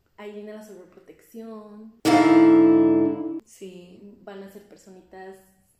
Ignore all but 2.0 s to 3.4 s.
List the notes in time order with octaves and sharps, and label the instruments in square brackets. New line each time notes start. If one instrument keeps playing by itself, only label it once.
[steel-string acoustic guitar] G#2 D3 D#4 E4 F5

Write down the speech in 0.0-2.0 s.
ahí viene la sobreprotección.